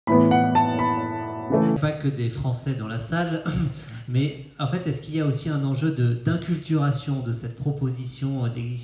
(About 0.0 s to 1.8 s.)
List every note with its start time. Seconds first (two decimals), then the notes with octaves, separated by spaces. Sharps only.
0.07 A2 E3 B3 B5
0.31 F#5
0.55 A5
0.79 B5
1.50 C#3 E3 A3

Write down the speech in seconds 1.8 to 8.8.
pas que des Français dans la salle. Mais en fait, est-ce qu'il y a aussi un enjeu d'inculturation de, cette proposition d'église